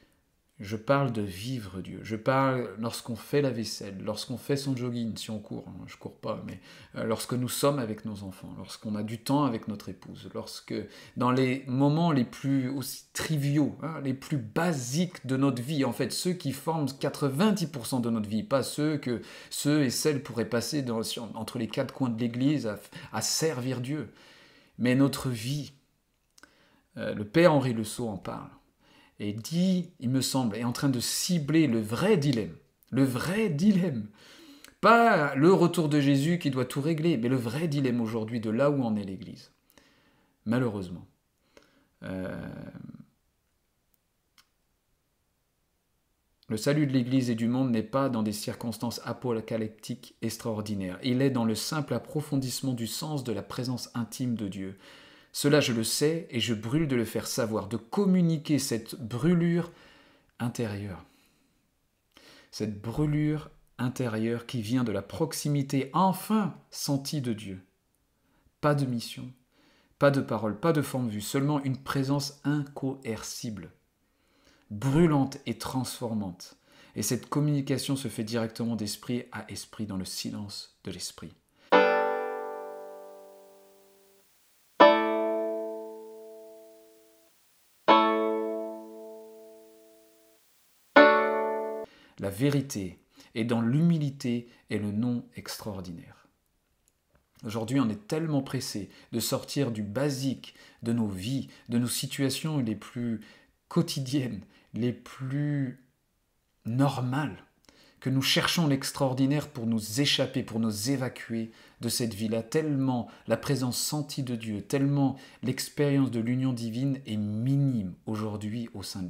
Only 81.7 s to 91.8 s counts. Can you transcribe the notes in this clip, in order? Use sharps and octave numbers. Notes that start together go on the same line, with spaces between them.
G3 B3 D4 A4
A3 E4 A4 D5
A3 E4 A4 C#5
A3 D4 F#4 A4 C#5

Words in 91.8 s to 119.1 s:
La vérité et dans l'humilité et le nom extraordinaire. Aujourd'hui, on est tellement pressé de sortir du basique de nos vies, de nos situations les plus quotidiennes, les plus normales, que nous cherchons l'extraordinaire pour nous échapper, pour nous évacuer de cette vie-là, tellement la présence sentie de Dieu, tellement l'expérience de l'union divine est minime aujourd'hui au sein de